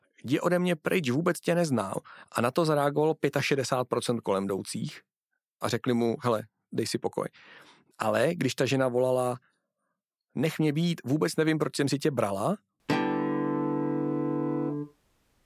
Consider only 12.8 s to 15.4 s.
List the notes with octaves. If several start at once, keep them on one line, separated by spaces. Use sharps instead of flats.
D3 G3 B3 E4 G5